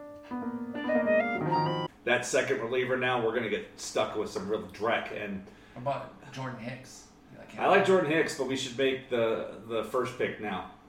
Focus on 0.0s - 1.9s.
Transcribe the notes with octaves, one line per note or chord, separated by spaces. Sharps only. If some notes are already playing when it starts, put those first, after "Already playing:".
Already playing: D4
B3
A#3
D4 D5
B3 D#5
A#3
G#3 D#5
F5
F#3
D#3
F3
D#3 A#5
F3 B5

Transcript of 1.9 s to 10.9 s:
that second reliever now, we're going to get stuck with some real dreck. And What about Jordan Hicks? You like I like Jordan Hicks, but we should make the the first pick now.